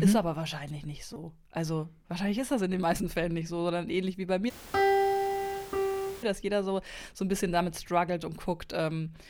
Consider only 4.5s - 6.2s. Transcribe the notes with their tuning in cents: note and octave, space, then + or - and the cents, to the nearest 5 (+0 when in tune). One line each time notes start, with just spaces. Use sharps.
G4 +5
G4 -15